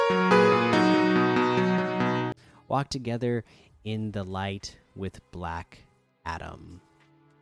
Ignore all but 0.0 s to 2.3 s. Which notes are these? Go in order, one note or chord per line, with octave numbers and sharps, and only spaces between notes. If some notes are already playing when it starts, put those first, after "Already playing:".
Already playing: A#4 C#5
F#3
A#2 G#4 B4
A#2
F#3 D#4 F#4
F#3
B2
B2
F#3
F#3
B2